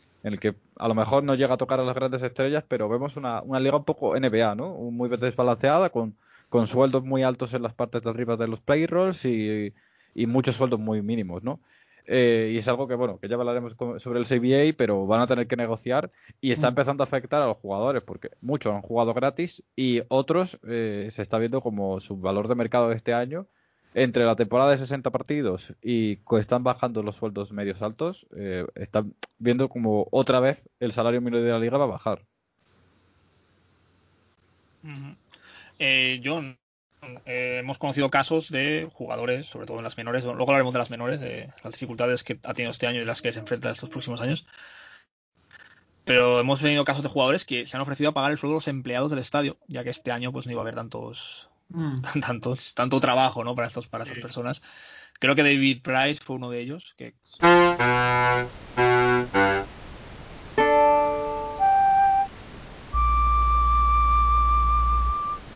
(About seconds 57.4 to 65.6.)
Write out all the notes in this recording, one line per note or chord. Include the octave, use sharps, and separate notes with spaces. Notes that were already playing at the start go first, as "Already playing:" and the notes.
F3
B2
B2
G2
D4 A4
G5
A#1 D6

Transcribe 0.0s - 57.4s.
en el que a lo mejor no llega a tocar a las grandes estrellas, pero vemos una, una liga un poco NBA, ¿no? Muy desbalanceada, con, con sueldos muy altos en las partes de arriba de los payrolls y, y muchos sueldos muy mínimos, ¿no? Eh, y es algo que, bueno, que ya hablaremos sobre el CBA, pero van a tener que negociar y está mm. empezando a afectar a los jugadores porque muchos han jugado gratis y otros eh, se está viendo como su valor de mercado de este año entre la temporada de 60 partidos y están bajando los sueldos medios altos, eh, están viendo como otra vez el salario mínimo de la liga va a bajar. John, eh, hemos conocido casos de jugadores, sobre todo en las menores, luego hablaremos de las menores, de las dificultades que ha tenido este año y las que se enfrenta estos próximos años. Pero hemos tenido casos de jugadores que se han ofrecido a pagar el sueldo de los empleados del estadio, ya que este año pues no iba a haber tantos, mm. tantos tanto trabajo ¿no? para, estos, para estas personas. Creo que David Price fue uno de ellos, que